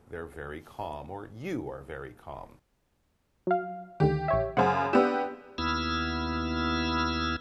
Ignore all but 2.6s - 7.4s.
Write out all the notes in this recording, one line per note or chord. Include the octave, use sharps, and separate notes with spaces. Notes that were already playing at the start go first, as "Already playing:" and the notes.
F#3 F5
D2 D3 D#3 G4
A#1 C#5 E5
F#2 C#3 C5 F#5
B3 D4 G4 E6
D#2 B3 E4 E6 F6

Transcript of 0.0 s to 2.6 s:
They're very calm, or you are very calm.